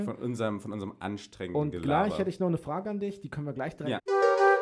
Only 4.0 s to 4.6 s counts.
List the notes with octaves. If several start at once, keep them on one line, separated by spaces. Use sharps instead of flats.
G4 B4
A#4 C#5
G4 B4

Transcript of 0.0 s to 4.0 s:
Von unserem, von unserem anstrengenden Und Gelaber. gleich hätte ich noch eine Frage an dich, die können wir gleich direkt Ja.